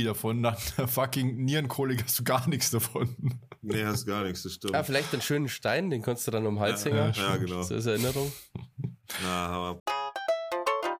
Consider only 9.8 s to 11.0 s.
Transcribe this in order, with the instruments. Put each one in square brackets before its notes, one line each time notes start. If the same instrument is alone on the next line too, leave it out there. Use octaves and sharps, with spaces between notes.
[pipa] C#3 G#4
G5
E5
F3
A4 C#5 C6
G3 D#4 F4